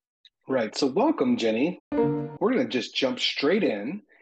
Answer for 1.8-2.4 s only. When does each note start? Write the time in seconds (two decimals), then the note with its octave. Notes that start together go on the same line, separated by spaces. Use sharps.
1.92 D4
1.97 A#3
2.03 D3